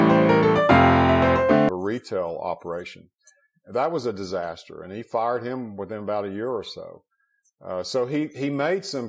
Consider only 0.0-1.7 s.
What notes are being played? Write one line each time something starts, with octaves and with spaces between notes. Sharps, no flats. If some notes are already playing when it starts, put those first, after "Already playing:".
Already playing: A1 A2 E3 G3
C5
A#4
A4
D5
F1 F2 C3 F5
E5
C5
C5
D3 A3 C4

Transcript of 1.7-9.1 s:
a retail operation. That was a disaster and he fired him within about a year or so. Uh, so he, he made some